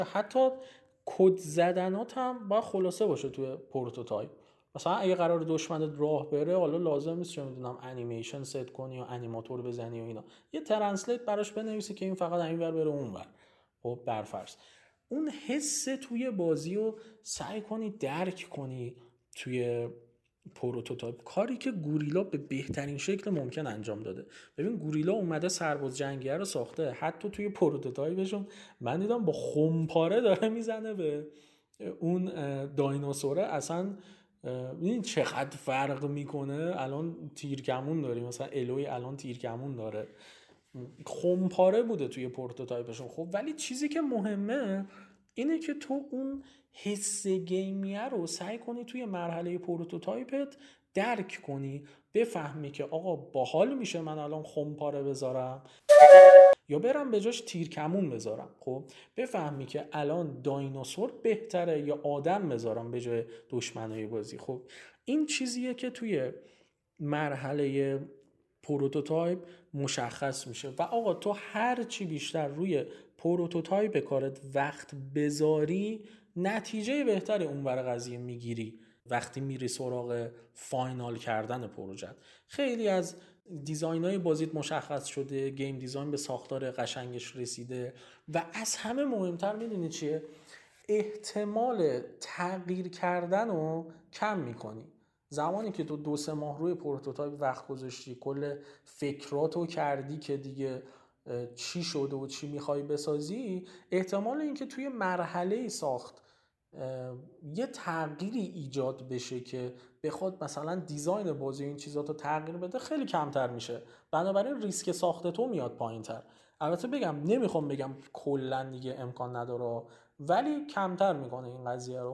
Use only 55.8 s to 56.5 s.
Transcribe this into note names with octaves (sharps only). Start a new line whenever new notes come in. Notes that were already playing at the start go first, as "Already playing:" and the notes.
D5
F#5
C#5